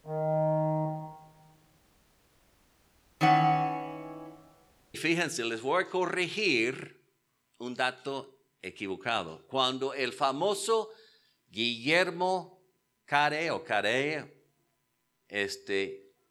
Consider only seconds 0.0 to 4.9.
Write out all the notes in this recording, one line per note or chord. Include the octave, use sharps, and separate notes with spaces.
D#3
D#3 E3 C#4 F#5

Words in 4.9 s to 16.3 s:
fíjense, les voy a corregir un dato equivocado. Cuando el famoso Guillermo Care o Care, este,